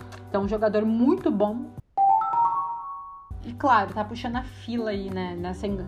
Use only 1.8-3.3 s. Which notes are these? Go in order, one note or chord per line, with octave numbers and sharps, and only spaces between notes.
G5
A5
E6
A#5
C#6